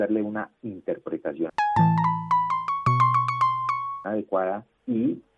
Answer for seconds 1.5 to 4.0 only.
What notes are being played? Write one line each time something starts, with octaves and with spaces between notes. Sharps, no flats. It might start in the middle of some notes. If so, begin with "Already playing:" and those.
G#5
A2 E3 A5
A#5
B5
B5
C6
C#6
B2 C#6
C6
C#6
C#6
C6
C#6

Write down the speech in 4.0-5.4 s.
adecuada y